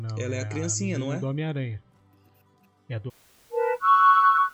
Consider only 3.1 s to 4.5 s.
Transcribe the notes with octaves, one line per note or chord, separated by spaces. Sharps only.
A#4 B4 A5
C#6 E6 F#6